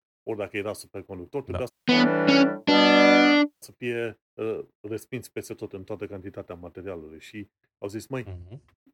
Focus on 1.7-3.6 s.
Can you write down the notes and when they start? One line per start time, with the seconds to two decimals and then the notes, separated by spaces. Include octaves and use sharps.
1.88 A2 E3 G3 B3 D4
2.28 C#4
2.68 B2 G3 B3 D4